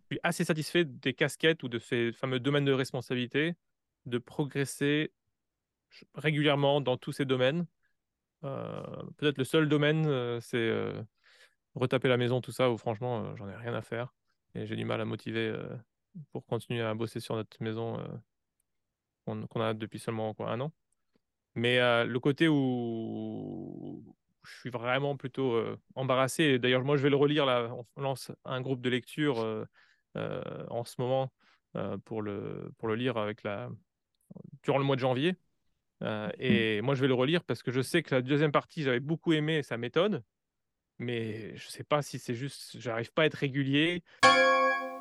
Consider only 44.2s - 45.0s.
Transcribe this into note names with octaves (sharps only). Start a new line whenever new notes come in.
C4 F4 C#6 G#6 D7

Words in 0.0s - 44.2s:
assez satisfait des casquettes ou de ces fameux domaines de responsabilité, de progresser régulièrement dans tous ces domaines. Euh, peut-être le seul domaine, c'est retaper la maison, tout ça, où franchement, j'en ai rien à faire. Et j'ai du mal à motiver pour continuer à bosser sur notre maison qu'on a depuis seulement un an. Mais le côté où je suis vraiment plutôt euh, embarrassé, d'ailleurs, moi, je vais le relire là. On lance un groupe de lecture euh, euh, en ce moment pour le, pour le lire avec la... durant le mois de janvier. Euh, et moi, je vais le relire parce que je sais que la deuxième partie, j'avais beaucoup aimé sa méthode, mais je sais pas si c'est juste, j'arrive pas à être régulier.